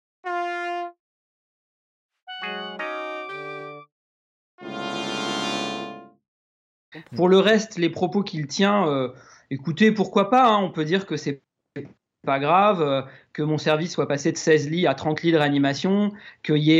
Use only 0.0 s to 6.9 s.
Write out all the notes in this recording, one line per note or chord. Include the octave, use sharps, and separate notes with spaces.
F4
F#5
F#3 G#3 F#4 G#4
C#4 D#4 F#4 D#5 A#5 D6
D3 G4
G1 C#2 A2 D3 F4